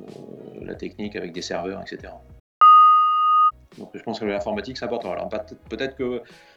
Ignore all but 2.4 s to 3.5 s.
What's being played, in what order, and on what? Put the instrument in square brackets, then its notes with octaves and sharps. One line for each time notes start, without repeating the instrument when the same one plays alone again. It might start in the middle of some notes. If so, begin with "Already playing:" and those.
[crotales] D#6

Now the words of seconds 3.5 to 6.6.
Donc je pense que l'informatique c'est important. Alors peut-être que euh,